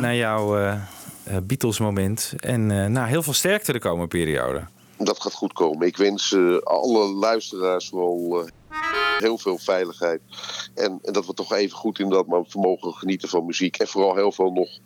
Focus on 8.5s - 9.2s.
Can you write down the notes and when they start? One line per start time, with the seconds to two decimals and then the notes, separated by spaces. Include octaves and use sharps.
8.72 D#4
8.82 E4
8.93 F4 G#4